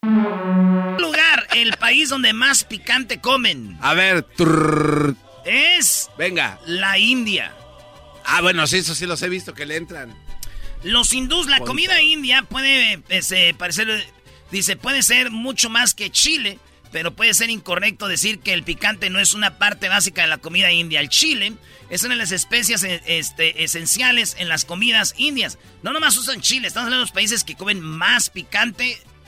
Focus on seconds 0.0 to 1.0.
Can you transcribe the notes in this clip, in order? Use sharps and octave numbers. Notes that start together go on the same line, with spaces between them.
A3
G#3
F#3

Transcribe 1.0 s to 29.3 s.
lugar, el país donde más picante comen A ver, trrr, es venga. la India. Ah, bueno, sí, eso sí los he visto que le entran. Los hindús, la comida india puede eh, se parecer, dice, puede ser mucho más que Chile, pero puede ser incorrecto decir que el picante no es una parte básica de la comida india. El chile es una de las especias eh, este, esenciales en las comidas indias. No nomás usan chile, estamos hablando de los países que comen más picante